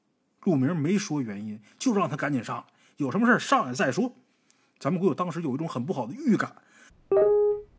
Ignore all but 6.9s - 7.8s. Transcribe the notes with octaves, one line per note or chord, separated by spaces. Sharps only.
G4
D#5
G#4